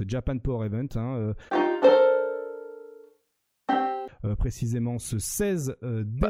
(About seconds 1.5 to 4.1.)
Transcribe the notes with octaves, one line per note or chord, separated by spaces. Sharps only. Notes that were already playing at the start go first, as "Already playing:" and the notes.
D#4 F4 G4
D4 A4 A#4 C5
C4 G4